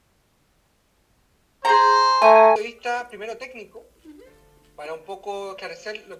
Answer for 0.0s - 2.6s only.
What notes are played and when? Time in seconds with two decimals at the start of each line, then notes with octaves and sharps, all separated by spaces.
1.65 G#4 C5 A#5
2.22 A3 G#5 A#5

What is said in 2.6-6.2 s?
de vista primero técnico para un poco esclarecer lo